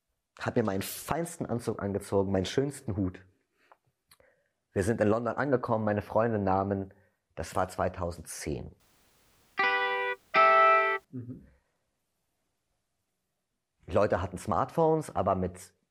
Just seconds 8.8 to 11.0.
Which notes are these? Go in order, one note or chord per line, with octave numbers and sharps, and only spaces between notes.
G4 B4
G4 A4 E5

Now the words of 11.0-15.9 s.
Mhm. Leute hatten Smartphones, aber mit